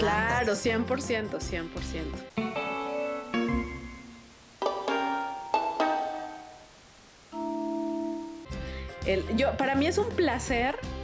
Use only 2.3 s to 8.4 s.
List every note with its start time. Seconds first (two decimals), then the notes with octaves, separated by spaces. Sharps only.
2.38 A3 F#4
2.56 B3 C#4 A4 D5
3.34 A#3 F4 C#5
3.49 C2 C3 C6
4.62 G4 D5 B5
4.88 C#4 F4 A#4 G5
5.54 E3 A5
5.80 D#4 F#5 G5 A5
7.32 A3 D4 E4 E5 A#5